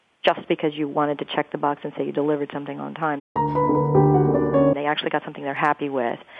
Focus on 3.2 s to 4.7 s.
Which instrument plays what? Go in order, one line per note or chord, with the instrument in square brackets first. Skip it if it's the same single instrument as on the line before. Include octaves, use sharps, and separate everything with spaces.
[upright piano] D2 A#4 A#5
B4 B5
D3 A#3
B4 B5
D2 G4 G5
F#4 F#5
D3 A#3
D4 D5
C#4 C#5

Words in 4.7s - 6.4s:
They actually got something they're happy with.